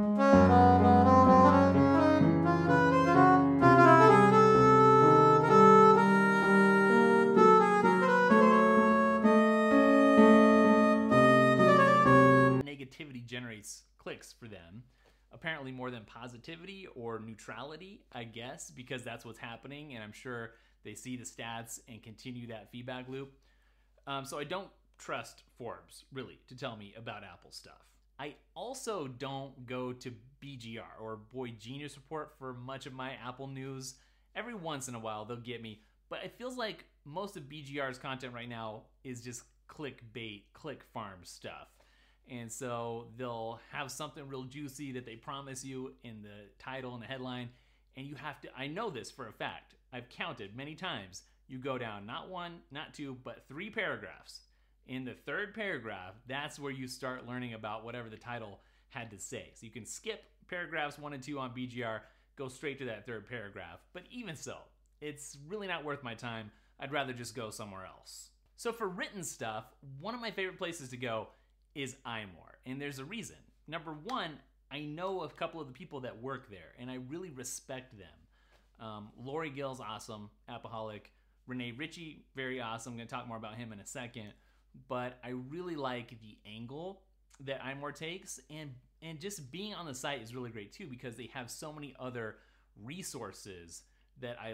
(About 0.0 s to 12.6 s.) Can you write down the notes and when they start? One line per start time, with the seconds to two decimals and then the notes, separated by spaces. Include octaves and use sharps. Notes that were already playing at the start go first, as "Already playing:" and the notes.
Already playing: G#3
0.18 C#4
0.33 F#2
0.48 B3
0.80 G#3 B3
1.04 C4
1.27 F#2 C4
1.44 D4
1.50 C#4
1.74 C#3 C#4
1.93 E4
1.97 D#4
2.21 E3
2.45 F4
2.67 C#3 B4
2.91 C5
3.06 F4
3.14 C#3 F#4
3.61 C3 F4
3.77 F4
3.84 E4
3.99 A4
4.08 G3 G#4
4.31 A4
4.55 C3
5.02 D#3
5.43 A#4
5.48 G3 A4
5.96 G3 A#4
6.42 G3
6.89 A#3
7.36 F#3 A4
7.59 G#4
7.83 F#3 A#4
8.02 C5
8.07 B4
8.30 A3 C#5
8.40 C5
8.51 C#5
8.77 A3
9.24 A3 D#5
9.71 C#4
10.17 A3
10.65 A3
11.11 C3 D#5
11.58 F#3 D#5
11.67 D5
11.78 C#5
11.87 D5
12.05 C3 C#5